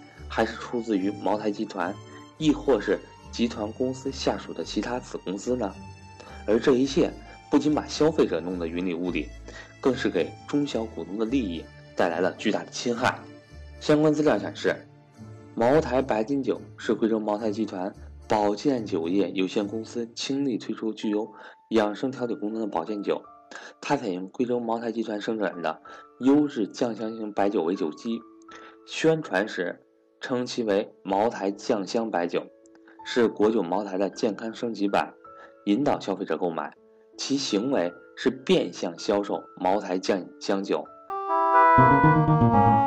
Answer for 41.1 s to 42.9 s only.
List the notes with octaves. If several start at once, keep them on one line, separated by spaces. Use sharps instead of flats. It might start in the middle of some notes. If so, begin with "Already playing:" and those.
Already playing: G4
E4
B4
C3 A#3
C#3
D#3 A#3
D#3
D#3 A#3
A#2
G#2 C#4
A2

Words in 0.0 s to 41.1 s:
还是出自于茅台集团，亦或是集团公司下属的其他子公司呢？而这一切不仅把消费者弄得云里雾里，更是给中小股东的利益带来了巨大的侵害。相关资料显示，茅台白金酒是贵州茅台集团。保健酒业有限公司倾力推出具有养生调理功能的保健酒，它采用贵州茅台集团生产的优质酱香型白酒为酒基，宣传时称其为茅台酱香白酒，是国酒茅台的健康升级版，引导消费者购买。其行为是变相销售茅台酱香酒，